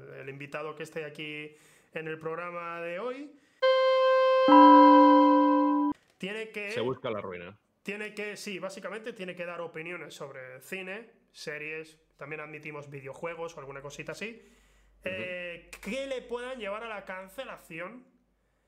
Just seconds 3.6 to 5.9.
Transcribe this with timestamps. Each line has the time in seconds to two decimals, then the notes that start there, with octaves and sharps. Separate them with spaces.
3.63 C5
4.48 D4 B5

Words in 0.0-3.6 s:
el invitado que esté aquí en el programa de hoy